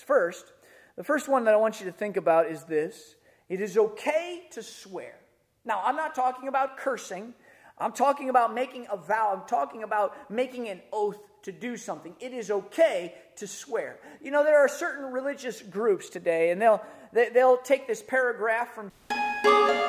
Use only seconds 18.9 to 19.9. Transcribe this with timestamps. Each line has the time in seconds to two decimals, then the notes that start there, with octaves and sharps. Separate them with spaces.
19.10 G#5
19.44 G#4 C#5 D6 D#6
19.66 D5 F5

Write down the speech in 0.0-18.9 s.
First, the first one that I want you to think about is this it is okay to swear. Now, I'm not talking about cursing. I'm talking about making a vow. I'm talking about making an oath to do something. It is okay to swear. You know, there are certain religious groups today, and they'll they'll take this paragraph from